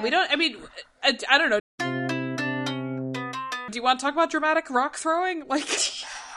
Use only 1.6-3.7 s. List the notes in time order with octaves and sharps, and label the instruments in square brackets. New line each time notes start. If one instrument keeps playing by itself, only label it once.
[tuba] C3 [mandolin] F4
[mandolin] E4
[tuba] C3 [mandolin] D4
[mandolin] C#4
B3
C4
B3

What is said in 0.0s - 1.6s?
that. We don't. I mean, I, I don't know.